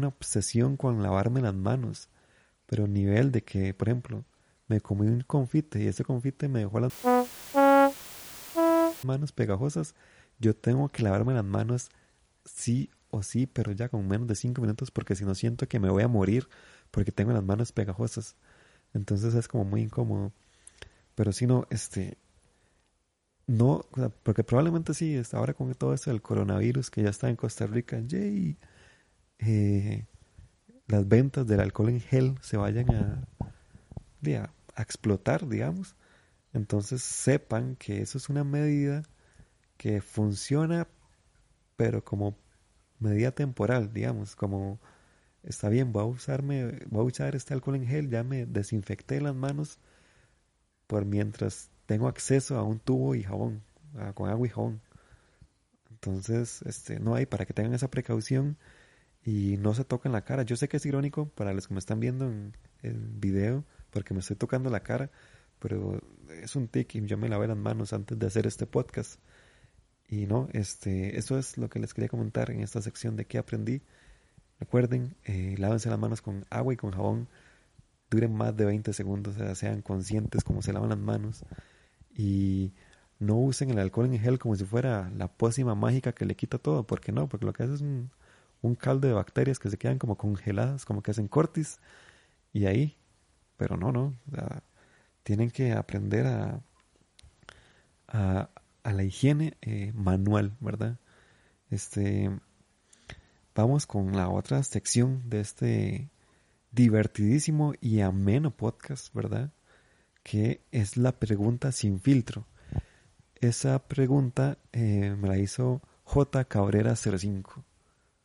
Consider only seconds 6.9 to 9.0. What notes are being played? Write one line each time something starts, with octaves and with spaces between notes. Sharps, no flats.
B3
C#4
E4